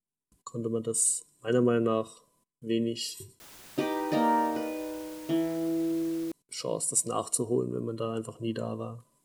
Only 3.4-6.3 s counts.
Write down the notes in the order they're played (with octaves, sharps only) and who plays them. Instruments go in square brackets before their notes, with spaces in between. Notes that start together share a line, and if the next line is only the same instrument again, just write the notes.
[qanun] D#4 G4 B4 D6
A#3 D#4 A#4 D5
B4
E3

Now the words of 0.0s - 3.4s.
konnte man das meiner Meinung nach wenig